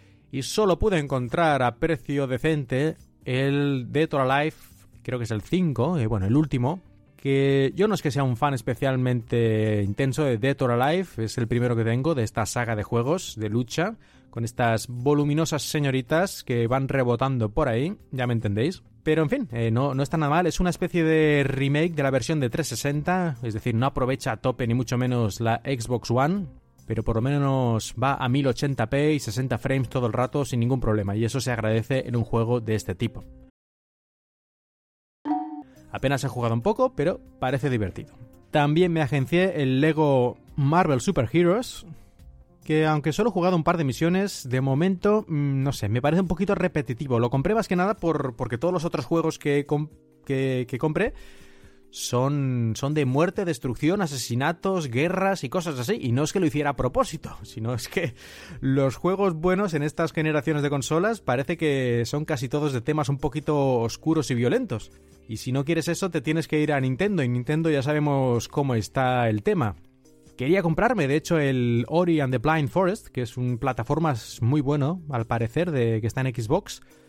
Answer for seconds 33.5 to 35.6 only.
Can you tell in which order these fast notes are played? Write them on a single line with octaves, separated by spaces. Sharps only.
D4 D#4 F#5